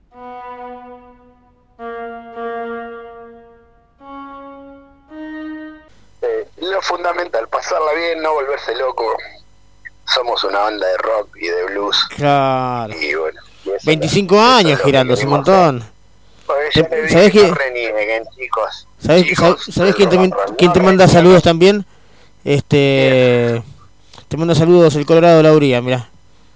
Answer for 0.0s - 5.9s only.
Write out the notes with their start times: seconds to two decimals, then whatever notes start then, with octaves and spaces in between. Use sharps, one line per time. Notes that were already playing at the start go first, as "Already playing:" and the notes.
0.14 B3
1.79 A#3
2.34 A#3
4.00 C#4
5.10 D#4